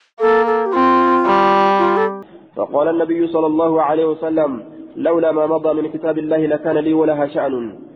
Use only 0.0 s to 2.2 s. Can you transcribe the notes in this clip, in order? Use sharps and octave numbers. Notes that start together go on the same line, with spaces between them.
A#3 A4
A4
G4
C4 F4
G3
F4
A4